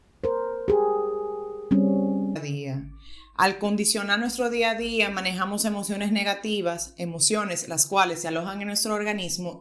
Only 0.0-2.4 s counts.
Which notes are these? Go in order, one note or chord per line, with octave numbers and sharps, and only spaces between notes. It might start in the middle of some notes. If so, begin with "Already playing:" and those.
A#4 C5
G4 G#4
G3 C4 C#4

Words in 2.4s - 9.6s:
a día. Al condicionar nuestro día a día, manejamos emociones negativas, emociones las cuales se alojan en nuestro organismo